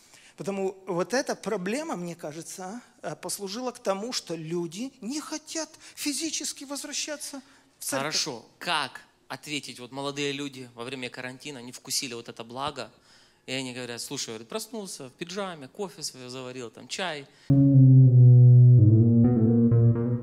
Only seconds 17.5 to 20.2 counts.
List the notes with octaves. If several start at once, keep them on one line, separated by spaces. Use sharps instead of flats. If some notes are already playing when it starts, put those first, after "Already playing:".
Already playing: C#3
C3
B2
G#2
A2
A#2
B2
A2
A#2
A#2
A#2
B2